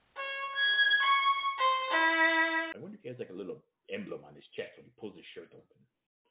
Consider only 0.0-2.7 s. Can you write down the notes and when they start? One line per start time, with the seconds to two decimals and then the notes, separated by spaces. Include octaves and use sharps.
0.16 C#5
0.55 G#6
1.02 C#6
1.58 C5
1.90 E4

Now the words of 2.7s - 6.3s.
I wonder if he has like a little emblem on his chest when he pulls his shirt open.